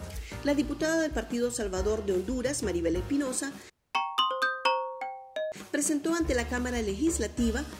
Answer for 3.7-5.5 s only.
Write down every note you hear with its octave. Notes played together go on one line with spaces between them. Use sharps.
G5 A#5 C#6
C6 D#6
C5
D#6 G6
C5 A#5 C#6
G5
D#5